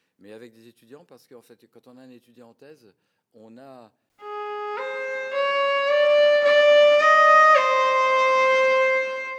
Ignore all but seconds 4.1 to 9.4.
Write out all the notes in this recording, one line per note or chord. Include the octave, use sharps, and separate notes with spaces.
G#4
C5
C#5
D5
D5
D#5
C5